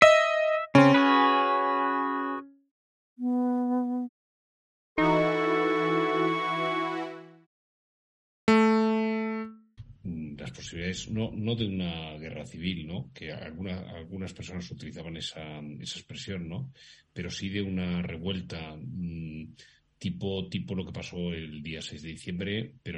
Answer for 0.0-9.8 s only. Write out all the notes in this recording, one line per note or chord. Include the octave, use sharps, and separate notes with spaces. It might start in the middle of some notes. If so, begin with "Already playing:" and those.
D#5 E5
C#3 C4 C#4
F#4 G#4 B4
B3
E3 D#4 E4 F#4 A4 C#6
A3